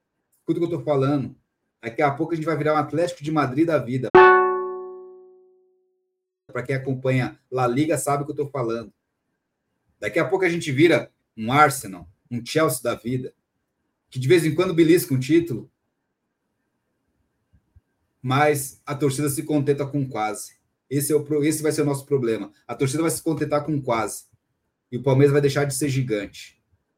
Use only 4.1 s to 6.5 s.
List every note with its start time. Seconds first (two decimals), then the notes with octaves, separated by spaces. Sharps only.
4.15 F#4 A5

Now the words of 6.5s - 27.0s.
Para quem acompanha La Liga sabe o que eu estou falando. Daqui a pouco a gente vira um Arsenal, um Chelsea da vida, que de vez em quando belisca um título, mas a torcida se contenta com quase. Esse, é o, esse vai ser o nosso problema. A torcida vai se contentar com quase. E o Palmeiras vai deixar de ser gigante.